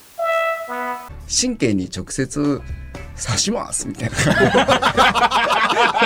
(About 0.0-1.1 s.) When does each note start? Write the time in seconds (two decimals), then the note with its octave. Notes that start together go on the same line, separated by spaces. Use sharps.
0.19 E5
0.68 B3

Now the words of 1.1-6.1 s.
神経に直接刺しますみたいな。